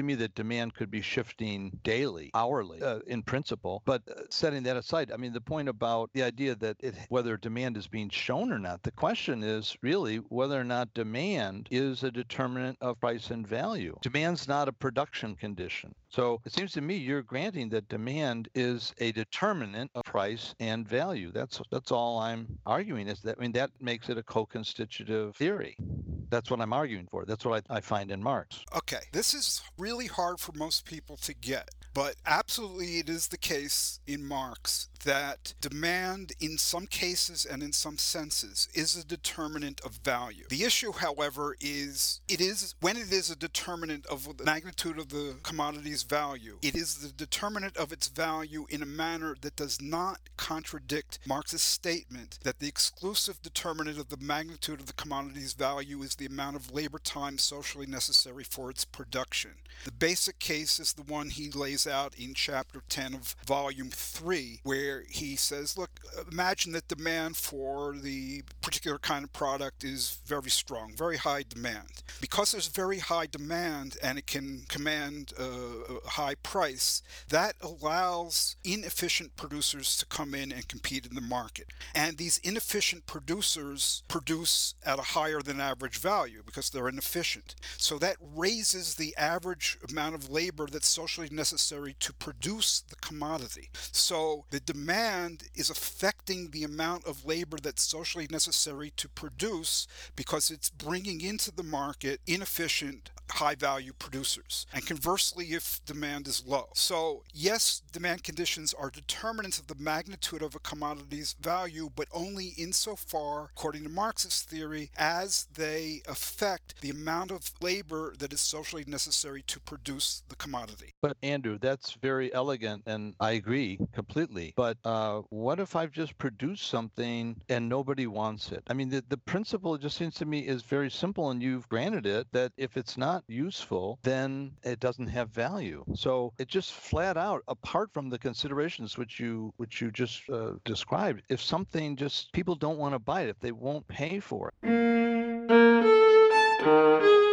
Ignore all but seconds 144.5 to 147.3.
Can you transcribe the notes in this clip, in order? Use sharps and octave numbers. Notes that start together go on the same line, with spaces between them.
A#3
A#3
A4
A5
D#3
G#4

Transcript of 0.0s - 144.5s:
me that demand could be shifting daily, hourly, uh, in principle. But uh, setting that aside, I mean, the point about the idea that it, whether demand is being shown or not, the question is really whether or not demand is a determinant of price and value. Demand's not a production condition. So it seems to me you're granting that demand is a determinant of price and value. That's that's all I'm arguing. Is that I mean that makes it a co-constitutive theory. That's what I'm arguing for. That's what I, I find in Marx. Okay, this is really hard for most people to get, but absolutely it is the case in Marx that demand, in some cases and in some senses, is a determinant of value. The issue, however, is it is when it is a determinant of the magnitude of the commodity's value, it is the determinant of its value in a manner that does not contradict Marx's statement that the exclusive determinant of the magnitude of the commodity's value is the amount of labor time socially necessary for its production. The basic case is the one he lays out in chapter 10 of volume 3, where he says, look, imagine that demand for the particular kind of product is very strong, very high demand. Because there's very high demand and it can command a, a high price, that allows inefficient producers to come in and compete in the market. And these inefficient producers produce at a higher than average value because they're inefficient. So that raises the average amount of labor that's socially necessary to produce the commodity. So the demand is affecting the amount of labor that's socially necessary to produce because it's bringing into the market inefficient high value producers. And conversely, if demand is low. So, yes, demand conditions are determinants of the magnitude of a commodity's value, but only insofar, according to Marxist theory, as they affect the amount of labor that is socially necessary to produce the commodity. But, Andrew, that's very elegant, and I agree completely. But uh, what if I've just produced something and nobody wants it? I mean, the, the principle, just seems to me, is very simple, and you've granted it that if it's not useful, then it doesn't have value. So it just flat out, apart from the considerations which you which you just uh, described, if something just people don't want to buy it, if they won't pay for